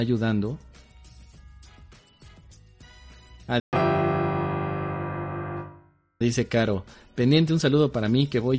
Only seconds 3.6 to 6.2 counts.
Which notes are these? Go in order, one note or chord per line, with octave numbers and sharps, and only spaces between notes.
G1 F2 G4 E5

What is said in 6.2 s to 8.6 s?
dice Caro, pendiente un saludo para mí que voy